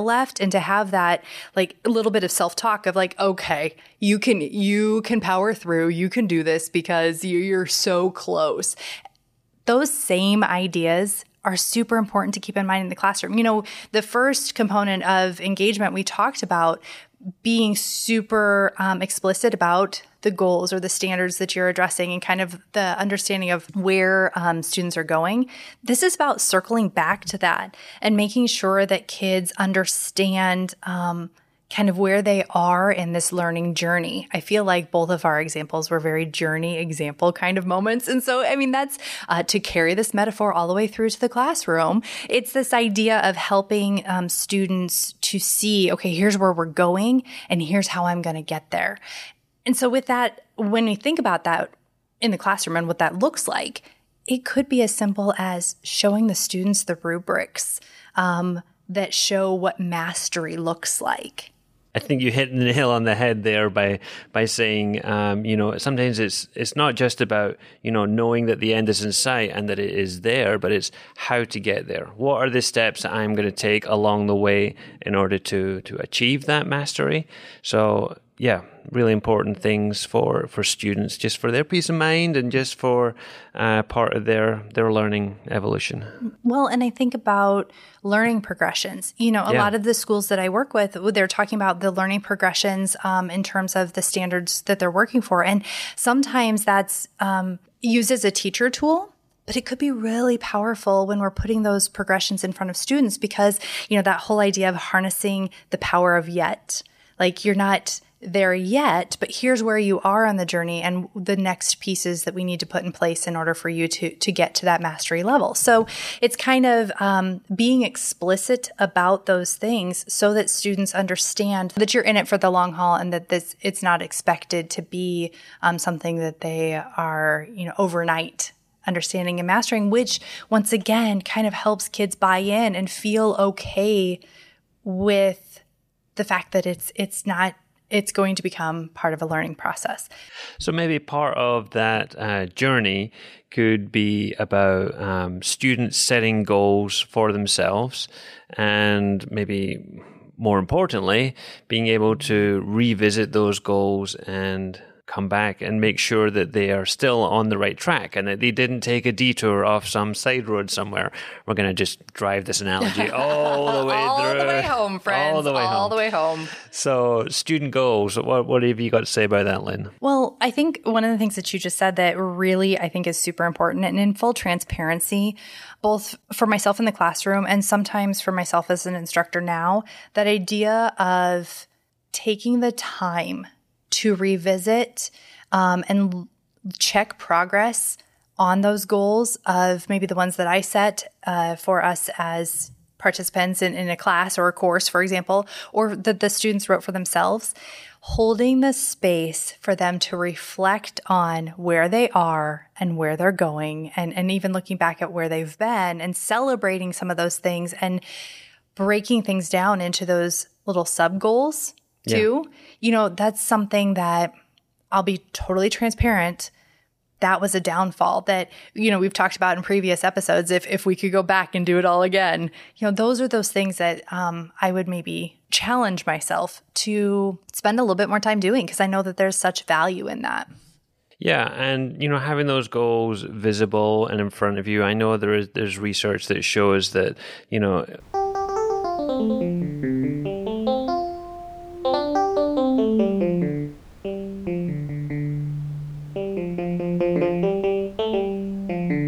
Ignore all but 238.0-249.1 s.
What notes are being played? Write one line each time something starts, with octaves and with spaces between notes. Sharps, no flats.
G4
G4
G4
A4
G4
F4
D4
C4
A3
C4
F3
D3
C3
D3
G3
A3
C4
F4
C4
D4
G4
D4
C4
A3
G3
F3
D3
G3
F3
D3
D3
D3
G3
F3
F3
F3
F3
D3
F3
G3
G3
A3
G3
F3
D3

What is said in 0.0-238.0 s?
left. And to have that, like, a little bit of self talk of, like, okay, you can, you can power through, you can do this because you're so close those same ideas are super important to keep in mind in the classroom. You know, the first component of engagement we talked about being super um, explicit about the goals or the standards that you're addressing and kind of the understanding of where um, students are going. This is about circling back to that and making sure that kids understand. Um, kind of where they are in this learning journey. I feel like both of our examples were very journey example kind of moments. And so, I mean, that's uh, to carry this metaphor all the way through to the classroom. It's this idea of helping um, students to see, okay, here's where we're going and here's how I'm going to get there. And so with that, when we think about that in the classroom and what that looks like, it could be as simple as showing the students the rubrics um, that show what mastery looks like. I think you hit the nail on the head there by by saying, um, you know, sometimes it's it's not just about you know knowing that the end is in sight and that it is there, but it's how to get there. What are the steps that I'm going to take along the way in order to to achieve that mastery? So yeah, really important things for, for students, just for their peace of mind and just for uh, part of their their learning evolution. Well, and I think about learning progressions. You know, a yeah. lot of the schools that I work with, they're talking about the learning progressions um, in terms of the standards that they're working for, and sometimes that's um, used as a teacher tool but it could be really powerful when we're putting those progressions in front of students because you know that whole idea of harnessing the power of yet like you're not there yet, but here's where you are on the journey and the next pieces that we need to put in place in order for you to to get to that mastery level. So it's kind of um, being explicit about those things so that students understand that you're in it for the long haul and that this it's not expected to be um, something that they are you know overnight understanding and mastering, which once again kind of helps kids buy in and feel okay with the fact that it's it's not it's going to become part of a learning process. So maybe part of that uh, journey could be about um, students setting goals for themselves and maybe more importantly, being able to revisit those goals and come back and make sure that they are still on the right track and that they didn't take a detour off some side road somewhere. We're going to just drive this analogy all the way all through. All the way home, friends. All the way all home. The way home. So, student goals. What, what have you got to say about that, Lynn? Well, I think one of the things that you just said that really I think is super important and in full transparency, both for myself in the classroom and sometimes for myself as an instructor now, that idea of taking the time to revisit um, and check progress on those goals of maybe the ones that I set uh, for us as participants in, in a class or a course, for example, or that the students wrote for themselves, holding the space for them to reflect on where they are and where they're going, and, and even looking back at where they've been and celebrating some of those things and breaking things down into those little sub goals too. Yeah. You know, that's something that I'll be totally transparent that was a downfall that you know we've talked about in previous episodes if if we could go back and do it all again you know those are those things that um, i would maybe challenge myself to spend a little bit more time doing because i know that there's such value in that yeah, and you know having those goals visible and in front of you. I know there is there's research that shows that you know